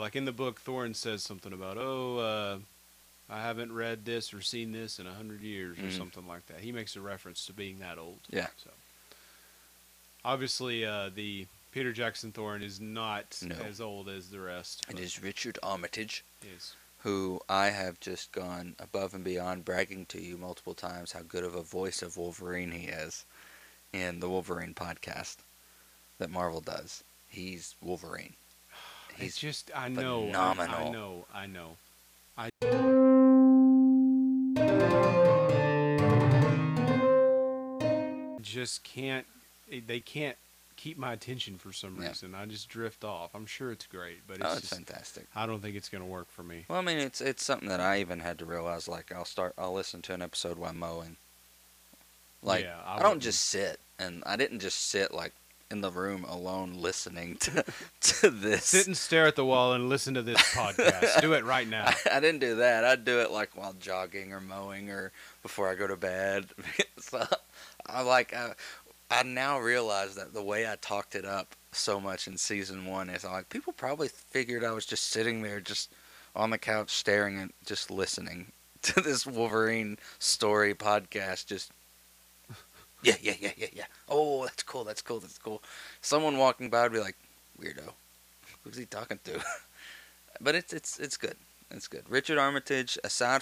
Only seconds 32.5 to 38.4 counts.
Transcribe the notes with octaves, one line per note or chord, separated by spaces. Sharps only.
B3
C4
D#4
G3
F3
G3
F3
D#3
D3
G#2
B2
C3
D3
D#3
B3
C4
D#4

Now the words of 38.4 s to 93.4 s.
just can't. They can't keep my attention for some Yeah. reason. I just drift off. I'm sure it's great, but it's oh, it's just fantastic. I don't think it's gonna work for me. Well, I mean, it's it's something that I even had to realize. Like, I'll start, I'll listen to an episode while mowing. Like, Yeah, I, I don't just sit, and I didn't just sit like in the room alone listening to to this. Sit and stare at the wall and listen to this podcast. Do it right now. I, I didn't do that. I'd do it like while jogging or mowing or before I go to bed. so I like I, I now realize that the way I talked it up so much in season one is I'm like people probably figured I was just sitting there just on the couch staring and just listening to this Wolverine story podcast just yeah yeah yeah yeah yeah oh that's cool that's cool that's cool someone walking by would be like weirdo who's he talking to but it's it's it's good it's good Richard Armitage aside